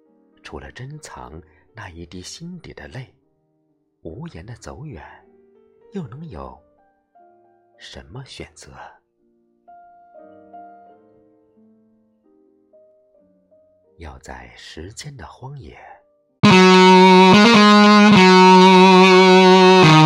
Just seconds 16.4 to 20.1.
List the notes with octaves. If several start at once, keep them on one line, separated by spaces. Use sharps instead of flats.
G#3
F#3
G#3
A#3
G#3
G#3
F#3
D#3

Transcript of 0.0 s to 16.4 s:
除了珍藏那一滴心底的泪，无言的走远，又能有什么选择？要在时间的荒野，